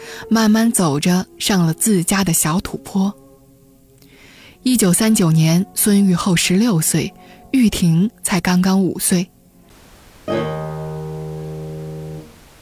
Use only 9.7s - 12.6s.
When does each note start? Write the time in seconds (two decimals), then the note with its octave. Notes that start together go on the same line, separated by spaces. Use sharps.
10.28 D#2 G#2 D#5